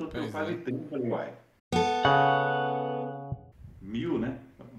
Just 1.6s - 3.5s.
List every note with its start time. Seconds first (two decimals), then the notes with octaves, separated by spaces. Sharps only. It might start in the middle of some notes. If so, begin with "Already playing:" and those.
1.72 B3 A4
2.05 C#3 F#5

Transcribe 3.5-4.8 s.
mil, né?